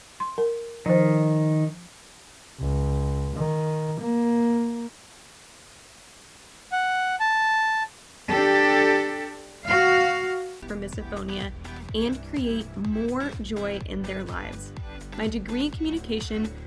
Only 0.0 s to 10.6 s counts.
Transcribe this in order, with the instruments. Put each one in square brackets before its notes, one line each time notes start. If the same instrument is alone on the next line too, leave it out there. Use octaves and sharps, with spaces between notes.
[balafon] C6
A#4
[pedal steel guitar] D#3 [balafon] F3 C5
[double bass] C#2
D#3
A#3
[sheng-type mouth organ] F#5
A5
[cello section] D4 G4 A4
F#4 F5